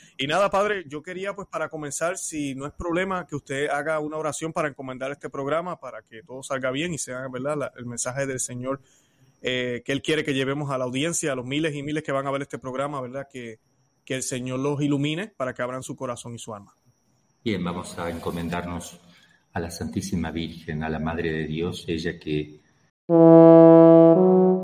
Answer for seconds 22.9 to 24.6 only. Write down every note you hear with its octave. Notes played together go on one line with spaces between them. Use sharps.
E3
F#3